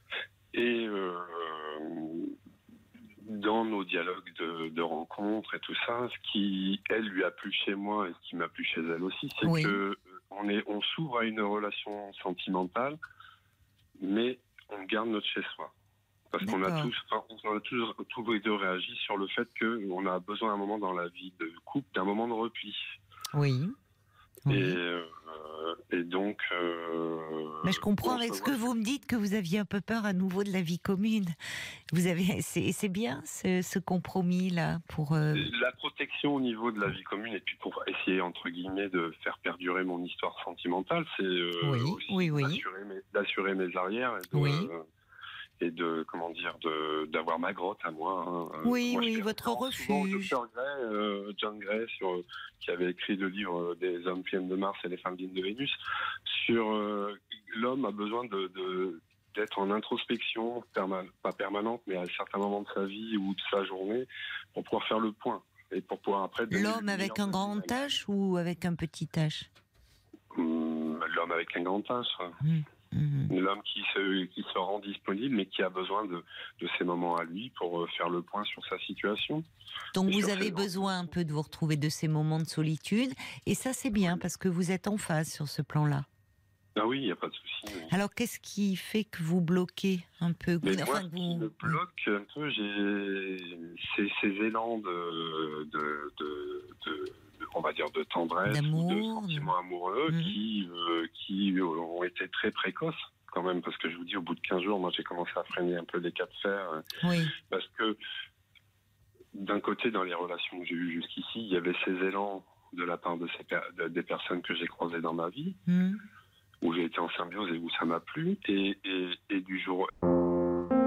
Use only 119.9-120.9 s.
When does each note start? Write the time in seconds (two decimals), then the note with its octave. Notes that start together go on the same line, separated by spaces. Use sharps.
120.02 F2 F3 C4
120.70 A#3 C4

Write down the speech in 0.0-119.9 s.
Et euh, dans nos dialogues de, de rencontres et tout ça, ce qui, elle, lui a plu chez moi et ce qui m'a plu chez elle aussi, c'est Oui. que euh, on, est, on s'ouvre à une relation sentimentale, mais on garde notre chez-soi. Parce qu'on a tous, enfin, on a tous, tous les deux réagi sur le fait qu'on a besoin à un moment dans la vie de couple d'un moment de repli. Oui. Oui. Et, euh, et donc. euh, Mais je comprends avec ce que vous me dites que vous aviez un peu peur à nouveau de la vie commune. Vous avez, c'est bien ce, ce compromis là pour. euh, La protection au niveau de la vie commune et puis pour essayer entre guillemets de faire perdurer mon histoire sentimentale, c'est Oui, oui, d'assurer mes, arrières et de, Oui. Euh, et de comment dire de d'avoir ma grotte à moi. hein. Oui, Moi, je oui, fais votre refuge. Dr Gray, euh, John Gray, sur, qui avait écrit le livre euh, des hommes viennent de Mars et les femmes viennent de Vénus, sur euh, l'homme a besoin de, de d'être en introspection, perma- pas permanente, mais à certains moments de sa vie ou de sa journée, pour pouvoir faire le point et pour pouvoir après. L'homme avec un grand. H ou avec un petit H? Hum, L'homme avec un grand H. hein. Mhm. L'homme qui se, qui se rend disponible, mais qui a besoin de, de ces moments à lui pour euh, faire le point sur sa situation. Donc vous avez besoin un peu de vous retrouver de ces moments de solitude, et ça c'est bien parce que vous êtes en phase sur ce plan-là. Ah oui, il n'y a pas de souci. oui. Alors qu'est-ce qui fait que vous bloquez un peu que vous- moi, enfin, vous- me bloque un peu, j'ai ces, élans de, de, de, de- de- on va dire, de tendresse, ou de sentiments amoureux Mhm. qui, euh, qui ont été très précoces quand même, parce que je vous dis, au bout de 15 jours, moi j'ai commencé à freiner un peu les cas de fer, euh, Oui, parce que d'un côté, dans les relations que j'ai eues jusqu'ici, il y avait ces élans de la part de ces per- de- des personnes que j'ai croisées dans ma vie, Hmm. où j'ai été en symbiose et où ça m'a plu, et, et, et du jour